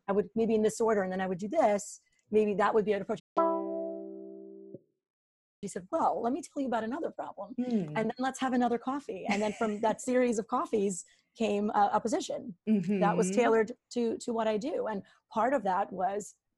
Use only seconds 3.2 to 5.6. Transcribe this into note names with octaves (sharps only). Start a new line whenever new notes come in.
G3 E4 E5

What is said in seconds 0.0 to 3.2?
I would maybe in this order and then I would do this. Maybe that would be an approach.